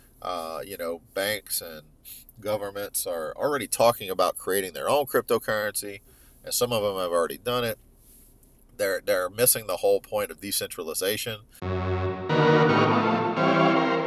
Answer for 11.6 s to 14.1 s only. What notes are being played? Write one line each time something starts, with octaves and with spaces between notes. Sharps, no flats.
F#2
D3 D#3 A#3 F#4 A#4 B4
A2 B3 D#4 G4 C#6 F6
F3 A3
E3 G3 C4 C#5 F5
A#4 C5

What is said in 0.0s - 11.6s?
Uh, you know, banks and governments are already talking about creating their own cryptocurrency, and some of them have already done it. They're they're missing the whole point of decentralization